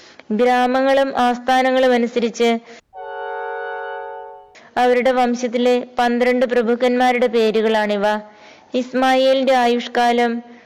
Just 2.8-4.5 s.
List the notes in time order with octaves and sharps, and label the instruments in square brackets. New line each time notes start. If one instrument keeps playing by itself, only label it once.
[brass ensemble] G#4 A#4 C#5 F#5 A5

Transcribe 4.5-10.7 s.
അവരുടെ വംശത്തിലെ പന്ത്രണ്ട് പ്രഭുക്കന്മാരുടെ പേരുകളാണിവ. ഇസ്മായിലിന്റെ ആയുഷ്കാലം